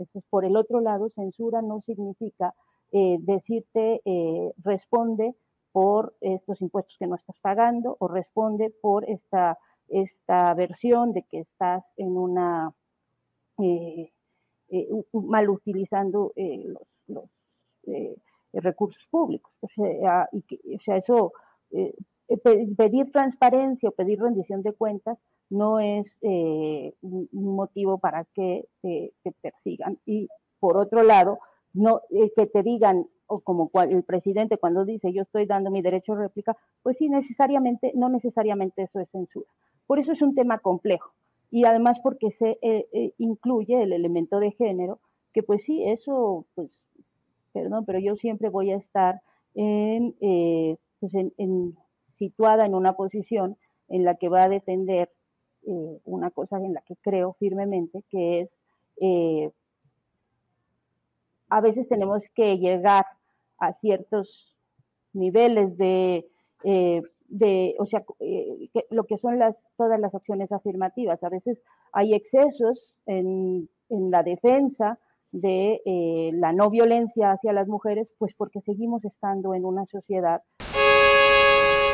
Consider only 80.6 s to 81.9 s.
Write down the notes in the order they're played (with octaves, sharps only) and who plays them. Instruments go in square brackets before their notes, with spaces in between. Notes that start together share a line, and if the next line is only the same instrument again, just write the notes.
[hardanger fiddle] G#4 C#5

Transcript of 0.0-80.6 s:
por el otro lado, censura no significa decirte responde por estos impuestos que no estás pagando o responde por esta, esta versión de que estás en una eh, eh, mal utilizando eh, los, recursos públicos. O sea, y o sea eso, pedir transparencia o pedir rendición de cuentas no es un motivo para que te, te, persigan. Y por otro lado, no que te digan o como el presidente cuando dice yo estoy dando mi derecho de réplica, pues sí, necesariamente, no necesariamente eso es censura. Por eso es un tema complejo. Y además porque se eh, eh, incluye el elemento de género, que pues sí, eso, pues, perdón, pero yo siempre voy a estar en, eh, pues en, situada en una posición en la que va a defender una cosa en la que creo firmemente, que es a veces tenemos que llegar a ciertos niveles de, de o sea, eh, lo que son las, todas las acciones afirmativas. A veces hay excesos en, en la defensa de eh, la no violencia hacia las mujeres, pues porque seguimos estando en una sociedad